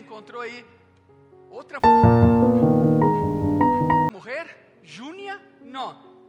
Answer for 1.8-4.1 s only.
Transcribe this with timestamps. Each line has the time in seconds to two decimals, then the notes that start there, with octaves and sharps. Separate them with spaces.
1.84 A#3 A5
2.03 A#2
2.22 A#2
2.42 B3
2.62 D#3
2.82 D#3
3.01 G#3 A#5
3.21 G2
3.41 G2
3.60 B3 A#5
3.80 D#3
3.90 A#5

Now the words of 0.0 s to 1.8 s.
encontrou aí outra